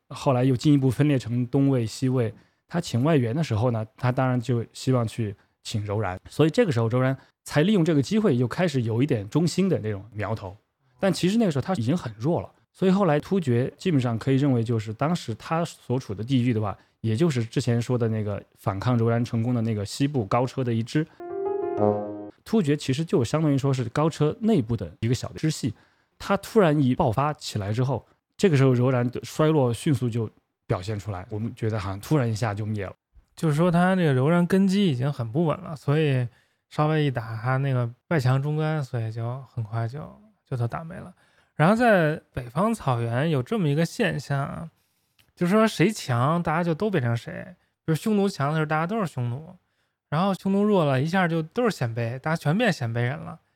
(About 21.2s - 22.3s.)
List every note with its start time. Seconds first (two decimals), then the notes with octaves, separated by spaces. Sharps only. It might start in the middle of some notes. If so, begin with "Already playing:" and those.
Already playing: F4
21.30 G4
21.45 G#4
21.62 F4
21.78 G#2 D#4